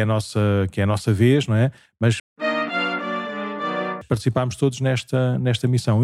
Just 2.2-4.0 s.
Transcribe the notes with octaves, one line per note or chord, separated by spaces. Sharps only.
D#3 A#3 D4 D#5
F#3 B3 D4 F5
F#3 A#3 D4 D5
D3 G#3 D4
D#3 F#3 B3 D5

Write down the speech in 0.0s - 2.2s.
é a nossa, que é a nossa vez, não é? Mas